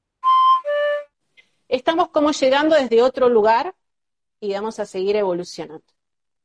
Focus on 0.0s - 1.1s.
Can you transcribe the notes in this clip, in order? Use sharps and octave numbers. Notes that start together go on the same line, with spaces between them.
C6
D5